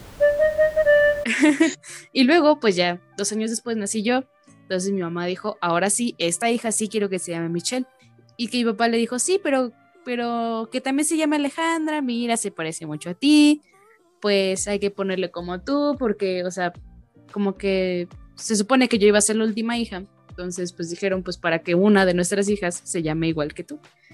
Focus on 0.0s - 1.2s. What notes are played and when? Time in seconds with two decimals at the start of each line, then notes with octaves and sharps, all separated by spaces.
0.20 D5
0.39 D#5
0.58 D#5
0.76 D#5
0.85 D5